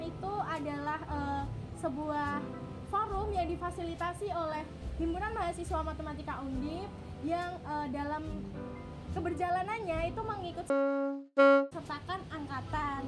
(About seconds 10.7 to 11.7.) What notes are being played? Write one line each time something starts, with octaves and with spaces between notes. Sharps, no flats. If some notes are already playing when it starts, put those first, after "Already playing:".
Already playing: C#4
C#4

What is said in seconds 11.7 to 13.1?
sertakan angkatan